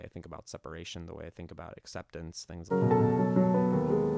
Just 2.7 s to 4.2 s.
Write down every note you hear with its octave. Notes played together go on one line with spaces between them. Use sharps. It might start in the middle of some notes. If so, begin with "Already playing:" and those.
Already playing: C#3 F#3 A#4 A#5
B2
A4 A5
B2
F#3
F#3
B3
D#2
G#3